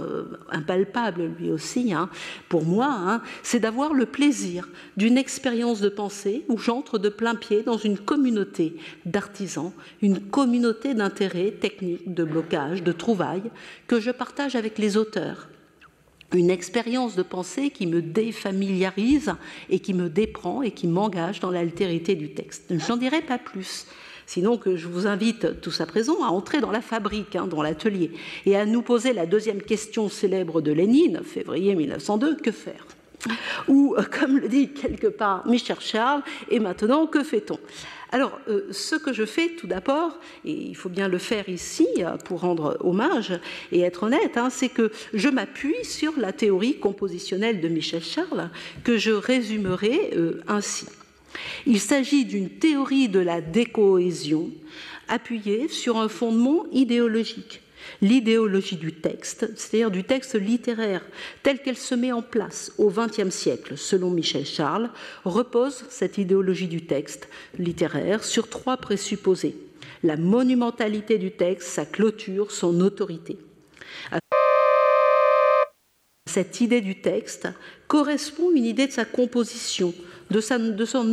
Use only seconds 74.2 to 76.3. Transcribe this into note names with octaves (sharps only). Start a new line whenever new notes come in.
C5 D5 D#5